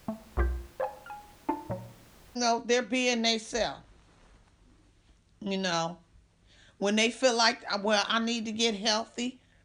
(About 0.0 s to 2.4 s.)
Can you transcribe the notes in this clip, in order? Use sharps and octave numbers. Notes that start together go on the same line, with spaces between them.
A3
B1 E2 F4 G4 G6
C5 C#5 D#5 G5 G#5
G#5 F6
D4 D#4 F4
A#2 F#3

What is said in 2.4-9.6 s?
know they're being they self. You know, when they feel like well I need to get healthy,